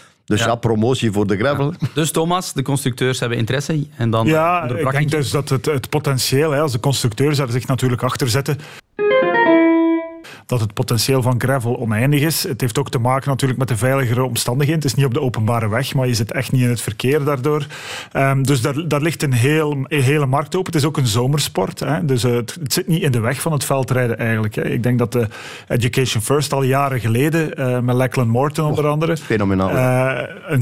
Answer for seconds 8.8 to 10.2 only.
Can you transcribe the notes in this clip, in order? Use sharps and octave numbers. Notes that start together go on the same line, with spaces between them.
G#4
C5
F4
A#4
E4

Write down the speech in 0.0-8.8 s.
Dus ja, ja promotie voor de gravel. Ja. Dus Thomas, de constructeurs hebben interesse. En dan ja, ik denk dus dat het, het potentieel, hè, als de constructeurs daar zich natuurlijk achter zetten,